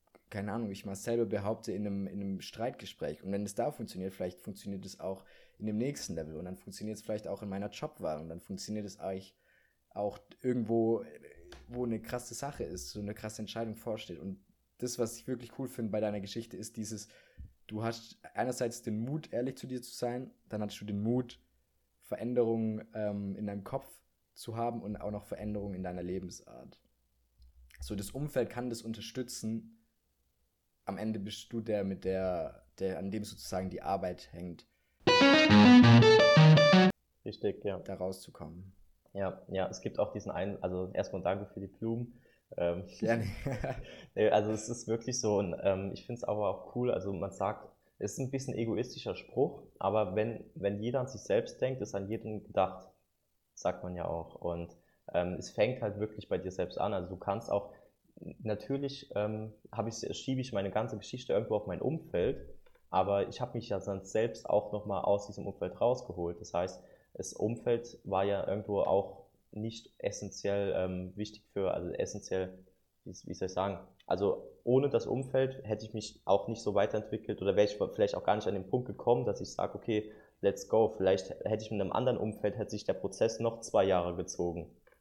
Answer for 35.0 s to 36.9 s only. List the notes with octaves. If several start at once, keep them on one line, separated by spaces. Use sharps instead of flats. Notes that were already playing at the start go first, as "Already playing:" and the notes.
B4
C#4
D#4
G#2
B3
A#2
A4
D5
D#3
D5
F#3